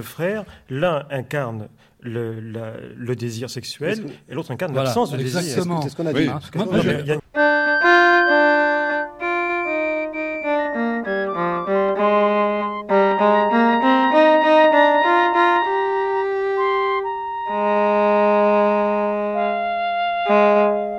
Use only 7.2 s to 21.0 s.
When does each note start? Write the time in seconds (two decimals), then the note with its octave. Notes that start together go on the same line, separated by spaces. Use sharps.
7.36 D4 G6
7.83 F4
8.28 D4
9.20 F4 D7
9.66 D#4
10.13 D#4 D7
10.44 D4
10.58 A#6
10.75 A#3
11.05 G3 G#6
11.28 D6
11.35 F3
11.51 D6
11.67 G3
11.74 C6
11.97 G#3 C6
12.90 G3 A#5
13.20 G#3
13.51 A#3
13.82 C4
14.13 D#4
14.43 D#4
14.73 D4
15.04 F4
15.34 F4
15.66 G4
16.57 C6
17.04 A#5
17.50 G#3
19.34 F5
20.27 G#3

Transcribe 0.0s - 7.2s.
frères, l'un incarne le, le, désir sexuel et l'autre incarne l'absence de désir. C'est ce qu'on a dit. il